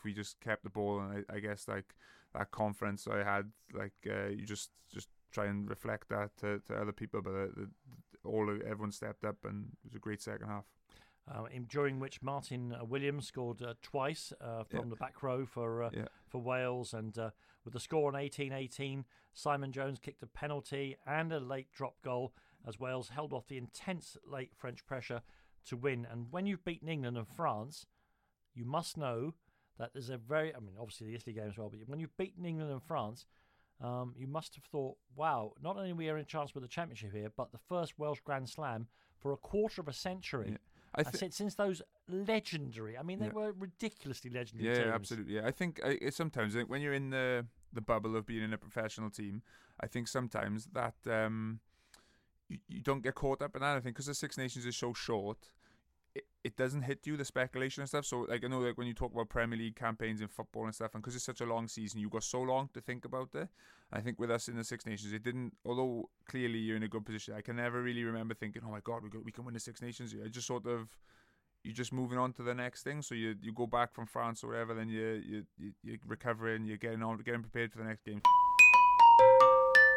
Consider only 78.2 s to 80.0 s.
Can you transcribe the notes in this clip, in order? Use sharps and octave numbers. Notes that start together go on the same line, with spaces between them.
B5
D#7
B5
A#5
C5
D6
A6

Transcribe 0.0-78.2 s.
we just kept the ball. And I, I guess like that confidence I had, like uh, you just just try and reflect that to, to other people. But uh, the, all everyone stepped up, and it was a great second half. Uh, in, during which Martyn uh, Williams scored uh, twice uh, from yeah. the back row for uh, yeah. for Wales, and with the score on 18-18, Simon Jones kicked a penalty and a late drop goal as Wales held off the intense late French pressure to win. And when you've beaten England and France, you must know that there's a very, I mean, obviously the Italy game as well, but when you've beaten England and France, um, you must have thought, wow, not only are we in a chance with the championship here, but the first Welsh Grand Slam for a quarter of a century. Yeah. I, th- I, said since those legendary. I mean, they yeah. were ridiculously legendary. Yeah, teams. absolutely. Yeah, I think I, sometimes when you're in the the bubble of being in a professional team, I think sometimes that um, you, you don't get caught up in that. I think because the Six Nations is so short, it, doesn't hit you the speculation and stuff. So like I know like when you talk about Premier League campaigns in football and stuff, and because it's such a long season, you got so long to think about it. I think with us in the Six Nations, it didn't. Although clearly you're in a good position, I can never really remember thinking, "Oh my God, we we can win the Six Nations." I just sort of you're just moving on to the next thing. So you you go back from France or whatever, then you you you are recovering, you're getting on, getting prepared for the next game.